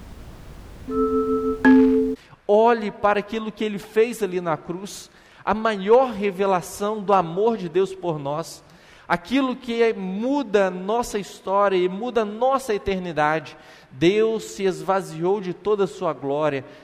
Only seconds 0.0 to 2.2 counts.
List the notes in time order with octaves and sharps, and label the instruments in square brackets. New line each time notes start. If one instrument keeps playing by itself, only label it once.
[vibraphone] C4 A4 E6
[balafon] C4 [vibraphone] A4